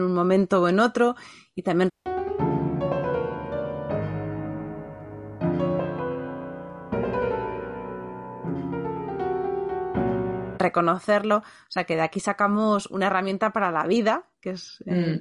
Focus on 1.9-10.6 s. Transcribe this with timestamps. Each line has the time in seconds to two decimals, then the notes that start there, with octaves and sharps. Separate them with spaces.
2.06 F#4
2.17 G4
2.27 G#4
2.38 E1 D2 C#3 F3 A4
2.81 C#5
2.92 C5
3.04 B4
3.14 A#4
3.52 D5
3.89 A1 G#2 D#3 D#5
5.41 F2 D3 F3 D#5
5.59 C#5
5.79 C5
5.98 B4
6.92 B1 A#2 G3 A#4
7.03 C5
7.13 B4
7.22 A#4
7.31 A4
8.44 F2 C#3 F3
8.72 A#4
8.85 A4
8.96 G#4
9.08 G4
9.19 F#4
9.44 G4
9.69 F#4
9.94 C2 A#2 F#3 F#4